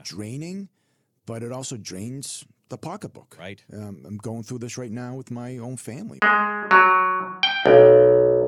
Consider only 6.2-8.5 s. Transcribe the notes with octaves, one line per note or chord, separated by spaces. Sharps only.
G#3
F#3
G5
B1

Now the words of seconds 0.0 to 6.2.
draining, but it also drains the pocketbook. Right. Um, I'm going through this right now with my own family.